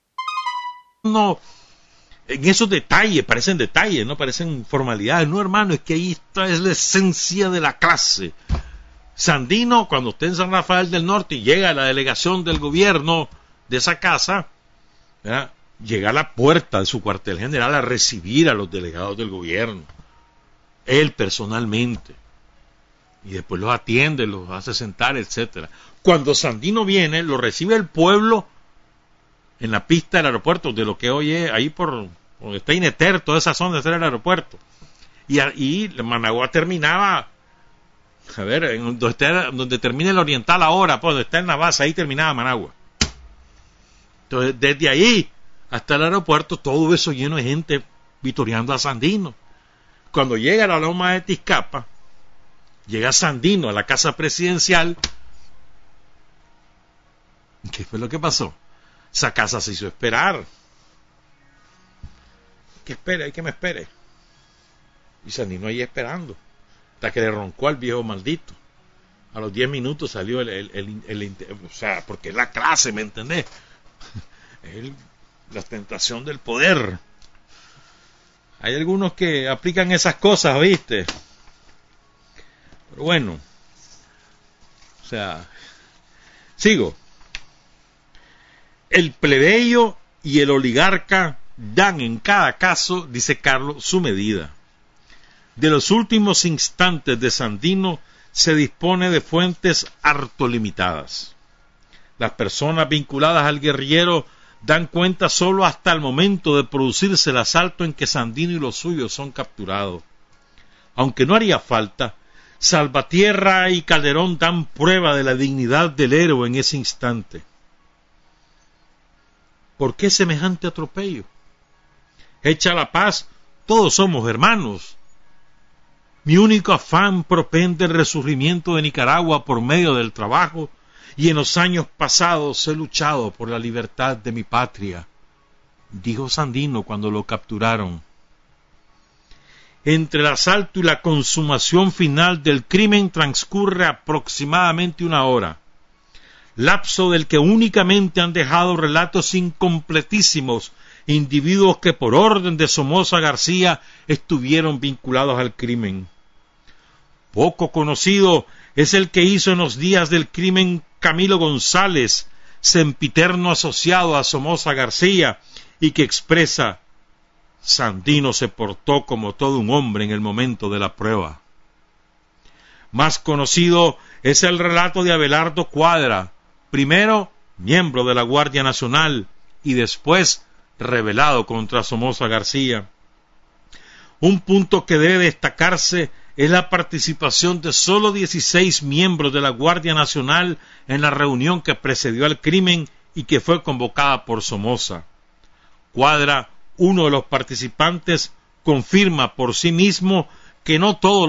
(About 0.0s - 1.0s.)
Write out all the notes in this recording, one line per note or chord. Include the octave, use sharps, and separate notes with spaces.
C6
D#6
C6
B5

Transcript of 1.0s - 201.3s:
no, en esos detalles, parecen detalles, no parecen formalidades, no, hermano, es que ahí está, es la esencia de la clase. Sandino, cuando está en San Rafael del Norte y llega a la delegación del gobierno de esa casa, llega a la puerta de su cuartel general a recibir a los delegados del gobierno, él personalmente, y después los atiende, los hace sentar, etcétera. Cuando Sandino viene, lo recibe el pueblo en la pista del aeropuerto, de lo que hoy es ahí por donde está Ineter, toda esa zona de el aeropuerto. Y, y Managua terminaba, a ver, donde, donde termina el oriental ahora, pues donde está en la base, ahí terminaba Managua. Entonces, desde ahí hasta el aeropuerto, todo eso lleno de gente vitoreando a Sandino. Cuando llega a la loma de Tizcapa, llega Sandino a la casa presidencial, ¿Qué fue lo que pasó? Esa casa se hizo esperar. Que espere, hay que me espere. Y Sandino ahí esperando. Hasta que le roncó al viejo maldito. A los 10 minutos salió el, el, O sea, porque es la clase, ¿me entendés? la tentación del poder. Hay algunos que aplican esas cosas, ¿viste? Pero bueno. O sea, sigo el plebeyo y el oligarca dan en cada caso, dice Carlos, su medida. De los últimos instantes de Sandino se dispone de fuentes harto limitadas. Las personas vinculadas al guerrillero dan cuenta solo hasta el momento de producirse el asalto en que Sandino y los suyos son capturados. Aunque no haría falta, Salvatierra y Calderón dan prueba de la dignidad del héroe en ese instante. ¿Por qué semejante atropello? Hecha la paz, todos somos hermanos. Mi único afán propende el resurgimiento de Nicaragua por medio del trabajo y en los años pasados he luchado por la libertad de mi patria. dijo Sandino cuando lo capturaron. Entre el asalto y la consumación final del crimen transcurre aproximadamente una hora, lapso del que únicamente han dejado relatos incompletísimos individuos que por orden de Somoza García estuvieron vinculados al crimen. Poco conocido es el que hizo en los días del crimen Camilo González, sempiterno asociado a Somoza García, y que expresa Sandino se portó como todo un hombre en el momento de la prueba. Más conocido es el relato de Abelardo Cuadra, primero miembro de la Guardia Nacional y después revelado contra Somoza García. Un punto que debe destacarse es la participación de solo 16 miembros de la Guardia Nacional en la reunión que precedió al crimen y que fue convocada por Somoza. Cuadra, uno de los participantes, confirma por sí mismo que no todos